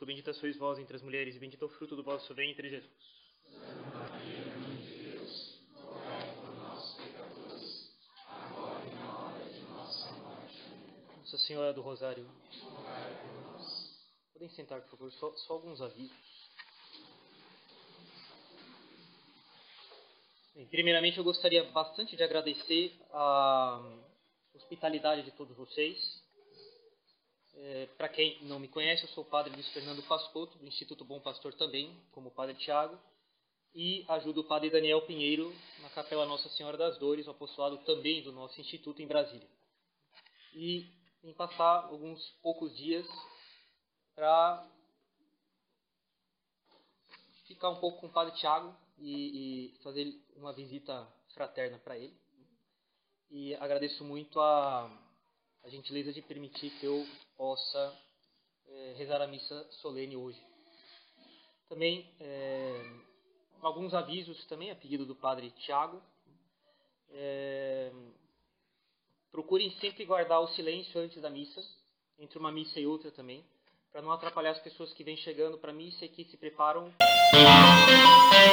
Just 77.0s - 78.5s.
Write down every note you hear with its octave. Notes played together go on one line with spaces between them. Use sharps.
F5
D3
F2
C5
C4
B5
G3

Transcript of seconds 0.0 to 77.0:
Bendita sois vós entre as mulheres, e bendito é o fruto do vosso ventre, Jesus. Santa Maria, Mãe de Deus, rogai por nós, pecadores, agora e na hora de nossa morte. Amém. Nossa Senhora do Rosário. Rogai por nós. Podem sentar, por favor, só, só alguns avisos. Bem, primeiramente, eu gostaria bastante de agradecer a hospitalidade de todos vocês. É, Para quem não me conhece, eu sou o padre Luiz Fernando Pascotto, do Instituto Bom Pastor também, como padre Tiago, e ajudo o padre Daniel Pinheiro na Capela Nossa Senhora das Dores, o apostolado também do nosso instituto em Brasília. E em passar alguns poucos dias para ficar um pouco com o padre Tiago e, e fazer uma visita fraterna para ele. E agradeço muito a, a, gentileza de permitir que eu possa é, rezar a missa solene hoje. Também é, alguns avisos também a pedido do padre Tiago. É, procurem sempre guardar o silêncio antes da missa, entre uma missa e outra também, para não atrapalhar as pessoas que vêm chegando para a missa e que se preparam